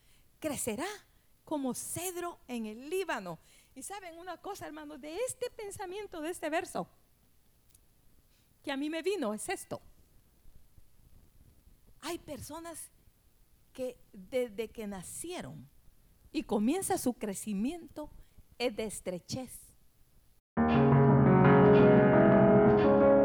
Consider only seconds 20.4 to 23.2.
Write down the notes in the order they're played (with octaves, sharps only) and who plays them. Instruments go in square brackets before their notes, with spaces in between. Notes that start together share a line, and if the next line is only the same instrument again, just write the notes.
[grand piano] D#2
C#3
C#3
E1
F#3
C#3
G#3
B2
G#3
C2
C2
G#3
G#2
C#4
C#4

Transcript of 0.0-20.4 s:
crecerá como cedro en el Líbano. Y saben una cosa, hermanos, de este pensamiento, de este verso, que a mí me vino, es esto. Hay personas que desde que nacieron y comienza su crecimiento es de estrechez,